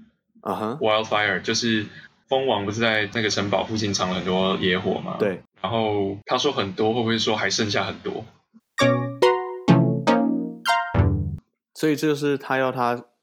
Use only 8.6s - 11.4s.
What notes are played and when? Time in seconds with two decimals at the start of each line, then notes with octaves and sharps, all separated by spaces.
8.78 B2 C#4 C#5 D6 A#6
9.22 F#4 B4 A#5 C6
9.68 C3 E3 F3 A3 C#4
10.07 F3 A#3 C#4 D#4
10.66 F5 A#5 C6 F6 G6
10.94 E2 G2 B2 D3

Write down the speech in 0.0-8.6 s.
啊哈、uh huh.，Wildfire 就是 蜂王不是在那个城堡附近藏了很多野火吗？对。然后他说很多，会不会说还剩下很多？